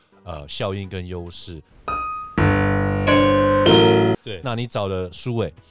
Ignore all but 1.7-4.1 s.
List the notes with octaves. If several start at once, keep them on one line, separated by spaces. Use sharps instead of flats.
D#6
G1
D4 C5 C#5
A1 F#3 A#4 G7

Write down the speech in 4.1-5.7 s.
对，那你找了苏伟，